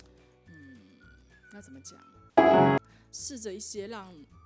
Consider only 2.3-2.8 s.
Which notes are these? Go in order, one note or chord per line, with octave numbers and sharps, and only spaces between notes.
F#2 E4 G#4
C#3 F#3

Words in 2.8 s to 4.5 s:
试着一些让，